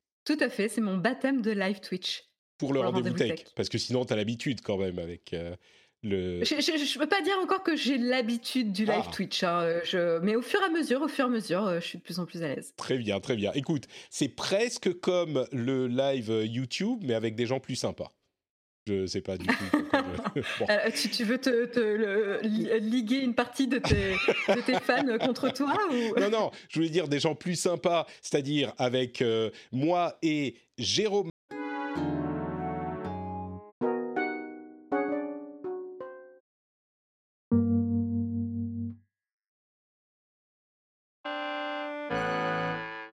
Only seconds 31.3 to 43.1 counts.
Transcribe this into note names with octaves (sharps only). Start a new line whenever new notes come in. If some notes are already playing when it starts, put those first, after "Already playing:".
C#4 D4 G#4 B4
E2 D3 F#3 A3 D#4 F4
F#5
F#2 G#3 G#5
B3 F#4 A#4 D#5 G#5
D#4 G4 F#5
C#4 D4 G#4 C#5 F#5
D4 D5
F#4
C5
G2 A#3
C4 D4
A1 A2 B3 C#4 F#6